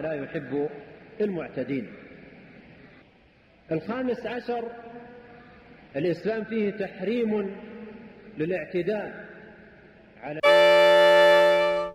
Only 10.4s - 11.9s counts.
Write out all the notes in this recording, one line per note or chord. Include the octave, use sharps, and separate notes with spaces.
F3 A4 D5